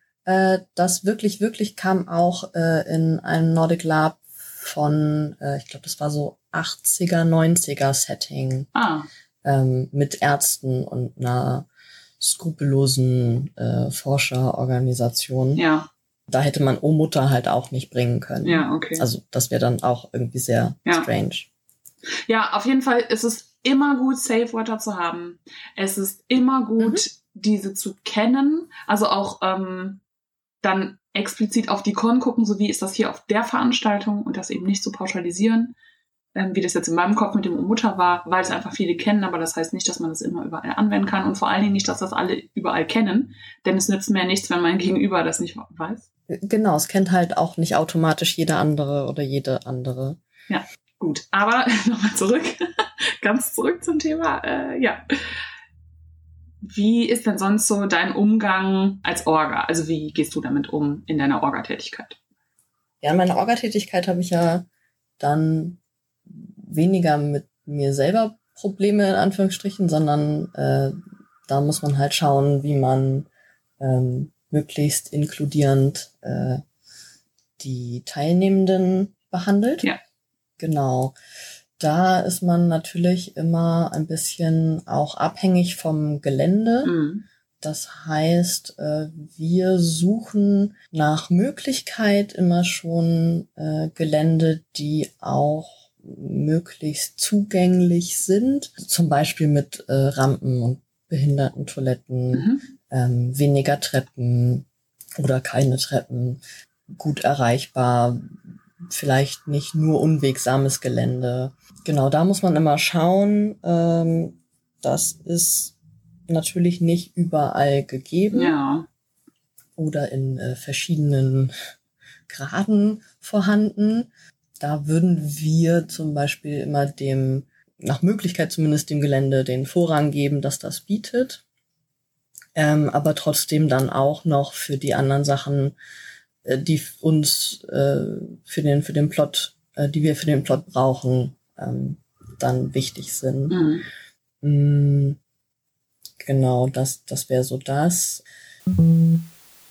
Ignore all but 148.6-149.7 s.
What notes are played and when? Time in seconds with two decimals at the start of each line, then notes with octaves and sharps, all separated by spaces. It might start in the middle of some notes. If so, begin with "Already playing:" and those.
148.67 F#3
148.73 F#2
148.79 E3